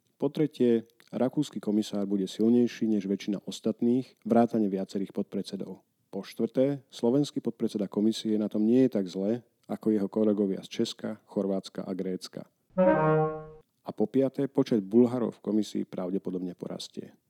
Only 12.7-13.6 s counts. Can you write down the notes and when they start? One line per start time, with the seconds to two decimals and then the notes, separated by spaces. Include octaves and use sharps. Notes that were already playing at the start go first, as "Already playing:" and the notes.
12.78 F#3
12.86 D#4
12.94 D#3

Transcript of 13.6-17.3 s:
A po piaté, počet Bulharov v komisii pravdepodobne porastie.